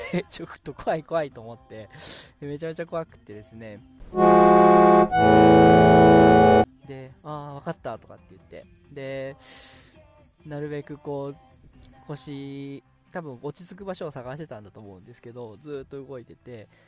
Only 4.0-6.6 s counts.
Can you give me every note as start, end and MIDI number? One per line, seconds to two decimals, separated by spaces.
4.15 5.02 53
4.15 5.02 56
4.15 5.02 66
5.12 6.60 40
5.12 6.60 45
5.12 6.60 52
5.12 6.60 78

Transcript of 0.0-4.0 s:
ちょっと怖い怖いと思ってめちゃめちゃ怖くてですね。